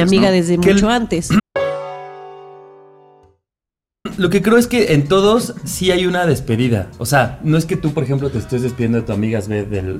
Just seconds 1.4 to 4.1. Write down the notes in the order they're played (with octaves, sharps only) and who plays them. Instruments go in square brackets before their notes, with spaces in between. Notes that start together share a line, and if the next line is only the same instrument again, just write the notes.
[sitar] D3 B3 G4 [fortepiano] C#5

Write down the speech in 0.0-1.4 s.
mi amiga desde mucho antes.